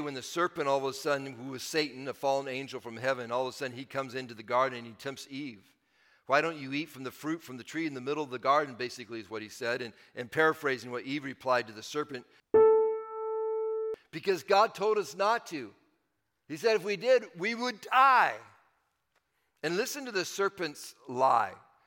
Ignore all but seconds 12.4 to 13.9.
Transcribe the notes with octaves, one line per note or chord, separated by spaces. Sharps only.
A4